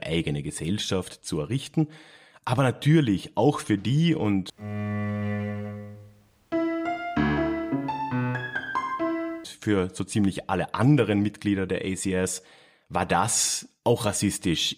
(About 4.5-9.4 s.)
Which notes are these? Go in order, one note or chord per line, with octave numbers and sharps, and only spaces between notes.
G#2
E4
F5
D2
E4
C#3
A5
B2
G#6
G6
C6
E4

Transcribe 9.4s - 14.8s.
für so ziemlich alle anderen Mitglieder der ACS war das auch rassistisch